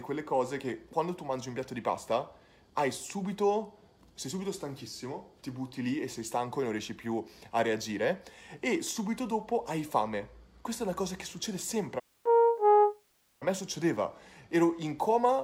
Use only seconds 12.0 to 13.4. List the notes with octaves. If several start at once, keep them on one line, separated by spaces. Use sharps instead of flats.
A#4
G#4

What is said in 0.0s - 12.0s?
quelle cose che quando tu mangi un piatto di pasta hai subito sei subito stanchissimo, ti butti lì e sei stanco e non riesci più a reagire e subito dopo hai fame. Questa è una cosa che succede sempre,